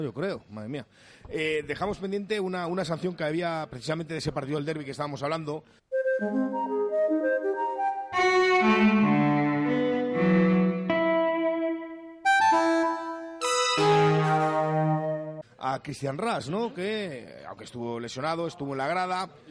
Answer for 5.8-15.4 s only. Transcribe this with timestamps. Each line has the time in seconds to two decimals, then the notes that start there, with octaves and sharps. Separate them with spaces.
5.92 C5
6.03 C5
6.20 G#3
6.32 C4
6.53 A#5
6.69 G#4
6.91 D#5
7.09 D#4
7.22 C5
7.43 G4
7.56 A#5
7.77 G5
8.14 F#4
8.62 G#3 A3
9.00 D3
9.65 B3
10.13 E3 F#3
10.90 E4
12.25 G5
12.41 A5
12.52 E4
13.41 B4 B5 D#6 E6
13.77 D#3 G#4
14.24 G5
14.40 D#5